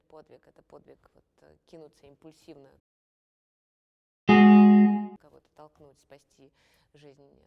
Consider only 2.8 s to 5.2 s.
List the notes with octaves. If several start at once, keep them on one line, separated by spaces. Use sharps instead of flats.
G#3 F#4 G#4